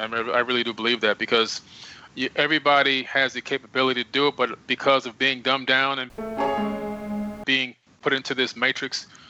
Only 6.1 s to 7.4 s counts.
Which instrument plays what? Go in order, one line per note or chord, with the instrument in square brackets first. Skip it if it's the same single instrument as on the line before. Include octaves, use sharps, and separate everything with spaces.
[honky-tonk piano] A3
C#4 G#4 C#5
G#3